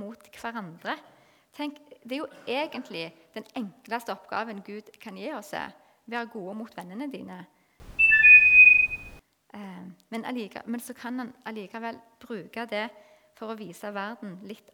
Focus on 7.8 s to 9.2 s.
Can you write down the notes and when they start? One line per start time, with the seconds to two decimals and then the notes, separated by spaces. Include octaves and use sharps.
7.99 E7
8.11 A6
8.23 D#7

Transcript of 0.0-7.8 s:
mot hverandre. Tenk, Det er jo egentlig den enkleste oppgaven Gud kan gi oss. Være gode mot vennene dine.